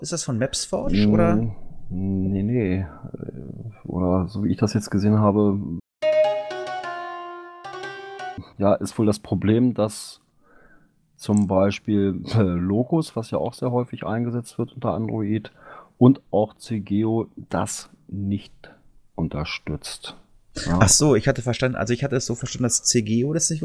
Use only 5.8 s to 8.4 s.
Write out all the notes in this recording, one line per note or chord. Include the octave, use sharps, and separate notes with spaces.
D#4
D#4
G#4
F#4
F#4
F4
G4
F#4
G4
F#4